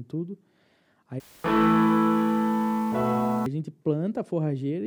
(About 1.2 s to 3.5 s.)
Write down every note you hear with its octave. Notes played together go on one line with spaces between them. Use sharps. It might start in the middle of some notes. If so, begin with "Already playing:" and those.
E3 A3 E4 B4
B2 A3 F#4 B4 E5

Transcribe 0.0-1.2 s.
tudo. Aí